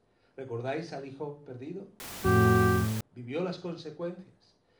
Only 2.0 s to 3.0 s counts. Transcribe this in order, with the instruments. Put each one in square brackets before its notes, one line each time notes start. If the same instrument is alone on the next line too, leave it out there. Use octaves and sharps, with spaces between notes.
[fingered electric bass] F2 [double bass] A2 [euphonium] F#4 [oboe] G4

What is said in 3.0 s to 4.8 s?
Vivió las consecuencias.